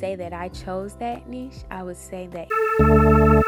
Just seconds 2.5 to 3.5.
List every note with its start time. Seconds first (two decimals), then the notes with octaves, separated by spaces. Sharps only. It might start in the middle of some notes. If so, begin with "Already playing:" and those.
Already playing: A4
2.79 D2 D3 A3